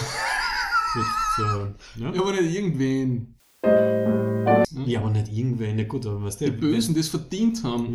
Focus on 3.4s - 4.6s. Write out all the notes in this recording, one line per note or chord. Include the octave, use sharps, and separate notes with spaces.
A2 G3 C5 D#5
A2 G3
A#2 F#3 A3 D5 F#5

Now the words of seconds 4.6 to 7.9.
ne? ja, aber nicht irgendwen, ja gut, aber weißt du, Die Bösen, die es verdient haben.